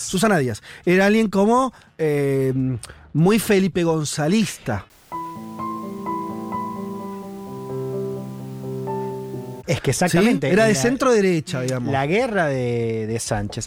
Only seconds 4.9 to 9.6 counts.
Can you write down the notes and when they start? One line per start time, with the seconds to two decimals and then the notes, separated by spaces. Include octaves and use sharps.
5.12 E3 B5
5.35 A2
5.58 A2 C6
5.83 G3
6.06 E3 B5
6.29 A2
6.52 A2 B5
6.76 G3
6.99 G3
7.22 G3
7.46 C3
7.69 C3
7.93 G3
8.16 G3
8.40 C3
8.63 C3
8.87 G3 A5
9.10 G3
9.33 B2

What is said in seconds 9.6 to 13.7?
Es que exactamente. ¿sí? Era de La- centro derecha, digamos. La guerra de, de Sánchez.